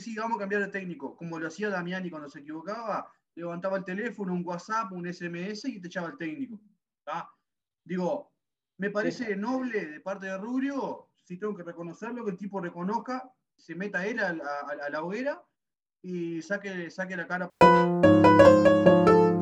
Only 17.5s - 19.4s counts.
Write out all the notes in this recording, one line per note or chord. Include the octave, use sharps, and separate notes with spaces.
F3 B4
G#2 C#5
B4
C#5
G#2 C5
C#5
F3 C#5
A4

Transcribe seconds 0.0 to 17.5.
sí, vamos a cambiar de técnico, como lo hacía Damiani cuando se equivocaba, levantaba el teléfono, un WhatsApp, un SMS y te echaba el técnico. Digo, me parece noble de parte de Rubio, si tengo que reconocerlo, que el tipo reconozca, se meta él a, la hoguera y saque, saque la cara